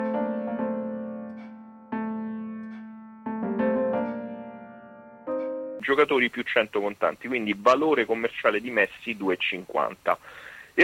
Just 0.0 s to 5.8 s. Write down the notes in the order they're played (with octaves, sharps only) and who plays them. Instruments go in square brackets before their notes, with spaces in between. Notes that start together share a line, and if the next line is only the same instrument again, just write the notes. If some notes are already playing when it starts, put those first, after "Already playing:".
Already playing: [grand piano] A3 C4
A#3 D4
A#3
A3 C4
A3
A3
G3 A#3
A3 C4
A3 C4
A#3 D4
C4 D#4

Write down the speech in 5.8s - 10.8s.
giocatori più 100 contanti, quindi valore commerciale di Messi 2,50. E